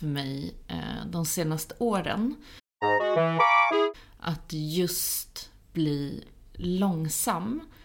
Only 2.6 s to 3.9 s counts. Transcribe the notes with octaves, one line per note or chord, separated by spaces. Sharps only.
G#2 A#5
G#3 F#4
E3
F5 G#5 A#5 B5 C#6 D6
E4 G#4